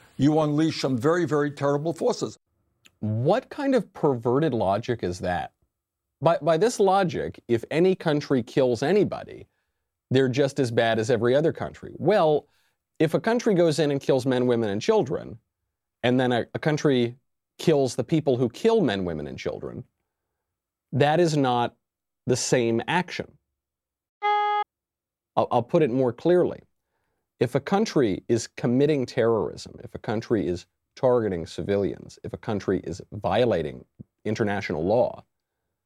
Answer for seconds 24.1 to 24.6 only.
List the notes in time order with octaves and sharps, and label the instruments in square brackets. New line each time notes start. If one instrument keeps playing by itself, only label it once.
[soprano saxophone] G#4